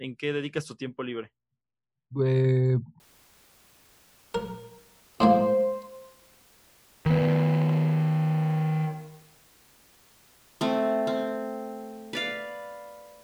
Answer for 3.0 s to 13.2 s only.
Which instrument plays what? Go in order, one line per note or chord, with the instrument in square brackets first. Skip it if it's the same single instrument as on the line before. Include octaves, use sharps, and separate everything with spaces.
[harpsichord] A#4
[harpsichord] A2 G#3 A#3 [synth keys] C5
[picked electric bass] D#3 B3
[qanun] A3 C4
C4
B4 D5 F5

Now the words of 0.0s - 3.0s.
¿En qué dedicas tu tiempo libre? Eh,